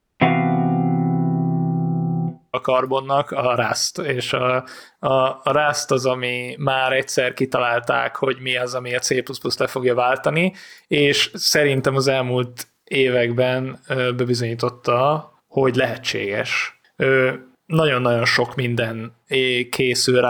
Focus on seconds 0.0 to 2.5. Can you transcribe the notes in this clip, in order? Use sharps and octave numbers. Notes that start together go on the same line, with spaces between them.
C3 E3 B3 F#4 F5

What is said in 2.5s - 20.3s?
a karbonnak a Rust, és a, a, a Rust az, ami már egyszer kitalálták, hogy mi az, ami a C++ le fogja váltani, és szerintem az elmúlt években bebizonyította, hogy lehetséges. Nagyon-nagyon sok minden készül